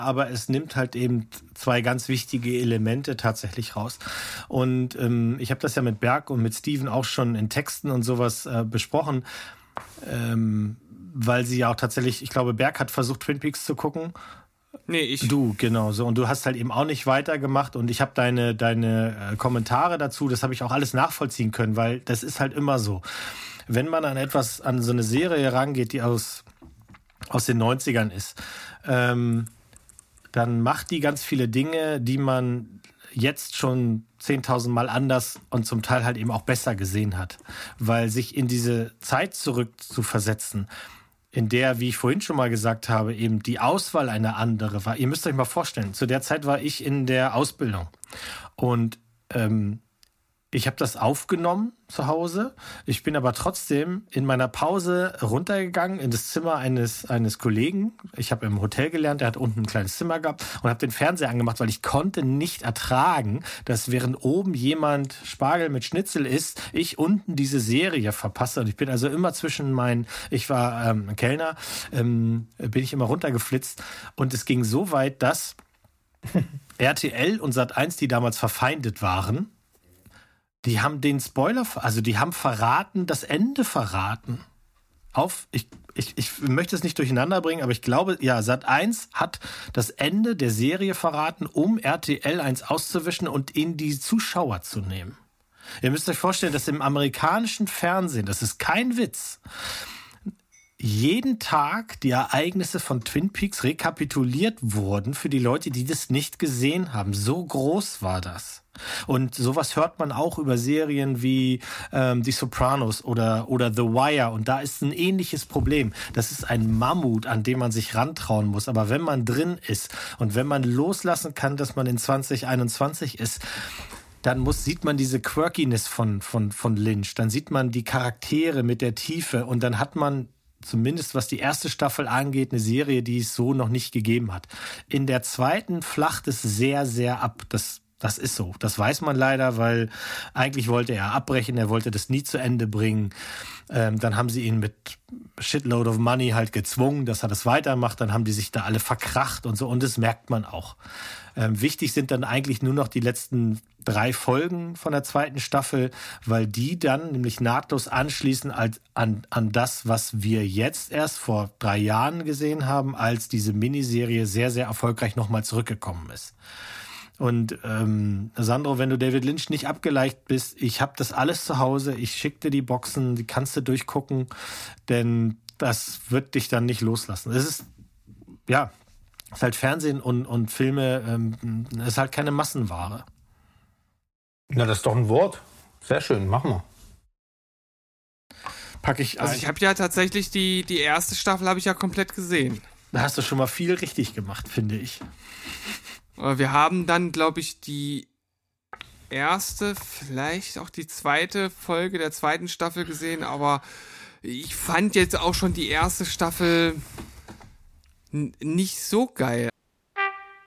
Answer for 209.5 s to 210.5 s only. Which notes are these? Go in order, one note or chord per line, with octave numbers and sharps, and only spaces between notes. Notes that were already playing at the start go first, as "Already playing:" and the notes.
G4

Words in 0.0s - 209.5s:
aber es nimmt halt eben zwei ganz wichtige Elemente tatsächlich raus. Und ähm, ich habe das ja mit Berg und mit Steven auch schon in Texten und sowas äh, besprochen. Ähm, weil sie ja auch tatsächlich, ich glaube, Berg hat versucht, Twin Peaks zu gucken Nee, ich. Du, genau so. Und du hast halt eben auch nicht weitergemacht. Und ich habe deine, deine äh, Kommentare dazu, das habe ich auch alles nachvollziehen können, weil das ist halt immer so. Wenn man an etwas, an so eine Serie rangeht, die aus, aus den 90ern ist, ähm, dann macht die ganz viele Dinge, die man jetzt schon 10.000 Mal anders und zum Teil halt eben auch besser gesehen hat. Weil sich in diese Zeit zurück zu versetzen, in der, wie ich vorhin schon mal gesagt habe, eben die Auswahl eine andere war. Ihr müsst euch mal vorstellen, zu der Zeit war ich in der Ausbildung und ähm, ich habe das aufgenommen zu Hause. Ich bin aber trotzdem in meiner Pause runtergegangen in das Zimmer eines, eines Kollegen. Ich habe im Hotel gelernt, er hat unten ein kleines Zimmer gehabt und habe den Fernseher angemacht, weil ich konnte nicht ertragen, dass während oben jemand Spargel mit Schnitzel isst, ich unten diese Serie verpasse. Und ich bin also immer zwischen meinen, ich war ähm, Kellner, ähm, bin ich immer runtergeflitzt. Und es ging so weit, dass RTL und Sat1, die damals verfeindet waren, die haben den Spoiler, also die haben verraten, das Ende verraten. Auf, ich, ich, ich möchte es nicht durcheinander bringen, aber ich glaube, ja, Sat 1 hat das Ende der Serie verraten, um RTL 1 auszuwischen und in die Zuschauer zu nehmen. Ihr müsst euch vorstellen, dass im amerikanischen Fernsehen, das ist kein Witz, jeden Tag die Ereignisse von Twin Peaks rekapituliert wurden für die Leute, die das nicht gesehen haben. So groß war das. Und sowas hört man auch über Serien wie ähm, Die Sopranos oder, oder The Wire. Und da ist ein ähnliches Problem. Das ist ein Mammut, an dem man sich rantrauen muss. Aber wenn man drin ist und wenn man loslassen kann, dass man in 2021 ist, dann muss, sieht man diese Quirkiness von, von, von Lynch. Dann sieht man die Charaktere mit der Tiefe und dann hat man zumindest was die erste Staffel angeht, eine Serie, die es so noch nicht gegeben hat. In der zweiten flacht es sehr, sehr ab. Das das ist so. Das weiß man leider, weil eigentlich wollte er abbrechen, er wollte das nie zu Ende bringen. Ähm, dann haben sie ihn mit Shitload of Money halt gezwungen, dass er das weitermacht. Dann haben die sich da alle verkracht und so. Und das merkt man auch. Ähm, wichtig sind dann eigentlich nur noch die letzten drei Folgen von der zweiten Staffel, weil die dann nämlich nahtlos anschließen als, an, an das, was wir jetzt erst vor drei Jahren gesehen haben, als diese Miniserie sehr, sehr erfolgreich nochmal zurückgekommen ist. Und ähm, Sandro, wenn du David Lynch nicht abgeleicht bist, ich habe das alles zu Hause, ich schick dir die Boxen, die kannst du durchgucken, denn das wird dich dann nicht loslassen. Es ist, ja, es ist halt Fernsehen und, und Filme, ähm, ist halt keine Massenware. Na, das ist doch ein Wort. Sehr schön, machen wir. Pack ich Also ich habe ja tatsächlich die, die erste Staffel habe ich ja komplett gesehen. Da hast du schon mal viel richtig gemacht, finde ich. Wir haben dann, glaube ich, die erste, vielleicht auch die zweite Folge der zweiten Staffel gesehen, aber ich fand jetzt auch schon die erste Staffel nicht so geil.